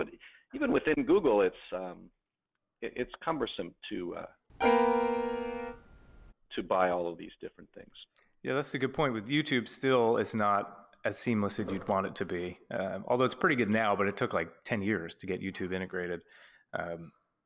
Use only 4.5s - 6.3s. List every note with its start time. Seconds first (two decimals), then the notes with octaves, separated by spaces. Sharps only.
4.61 A#3 B3 A#4 G5